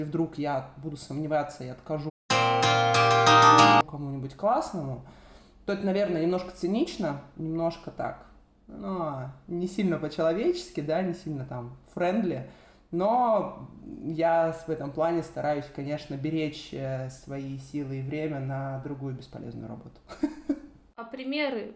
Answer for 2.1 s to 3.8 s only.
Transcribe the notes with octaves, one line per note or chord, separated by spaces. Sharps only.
A#2 C4
A#2 F4
A#2 G4
F4
A#2 D#4
D4
G#3 A#3